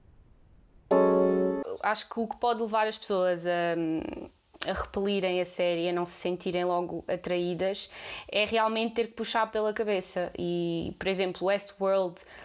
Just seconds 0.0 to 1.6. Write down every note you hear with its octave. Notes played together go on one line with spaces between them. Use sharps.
F#3 G#3 C#4 A4